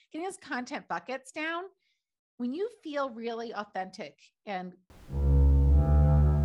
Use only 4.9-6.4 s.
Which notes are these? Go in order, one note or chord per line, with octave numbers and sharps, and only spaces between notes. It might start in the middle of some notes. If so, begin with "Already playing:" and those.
C#2
D2